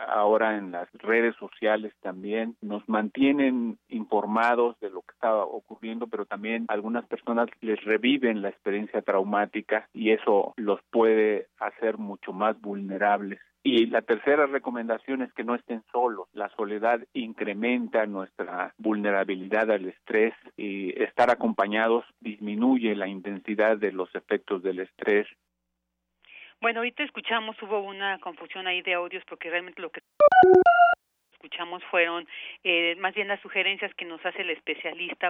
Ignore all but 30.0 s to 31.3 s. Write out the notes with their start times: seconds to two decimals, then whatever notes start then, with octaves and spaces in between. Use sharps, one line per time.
30.20 D5
30.32 F#5
30.43 F#4
30.55 F#4
30.66 F5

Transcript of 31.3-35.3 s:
escuchamos fueron eh, más bien las sugerencias que nos hace el especialista